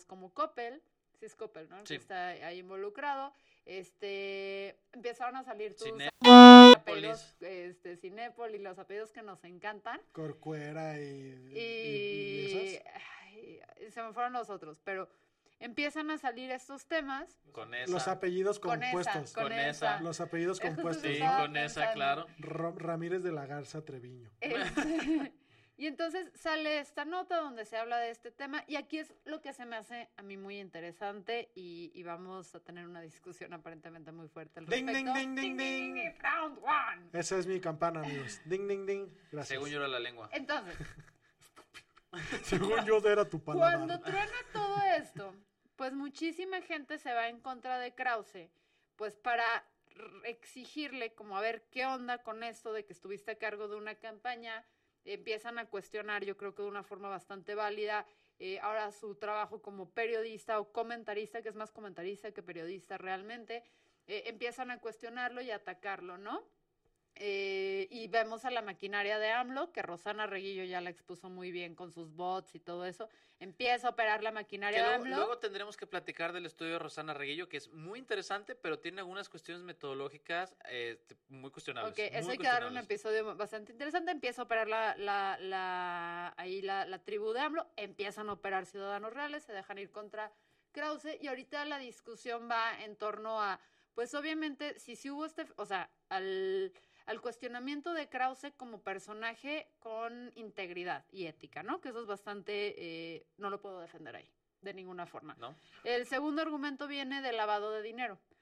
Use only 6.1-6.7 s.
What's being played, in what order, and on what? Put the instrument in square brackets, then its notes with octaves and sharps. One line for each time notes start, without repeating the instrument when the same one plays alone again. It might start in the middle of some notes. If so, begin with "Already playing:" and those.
[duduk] B3 [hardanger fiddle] B4